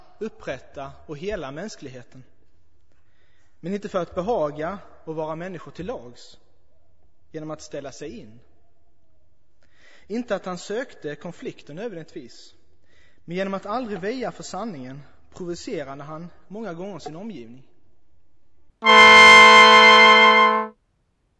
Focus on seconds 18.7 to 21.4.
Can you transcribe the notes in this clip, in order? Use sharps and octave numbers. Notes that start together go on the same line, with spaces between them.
A3 B4 C6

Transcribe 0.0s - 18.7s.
upprätta och hela mänskligheten. Men inte för att behaga och vara människor till lags genom att ställa sig in. Inte att han sökte konflikten nödvändigtvis, men genom att aldrig väja för sanningen provocerade han många gånger sin omgivning.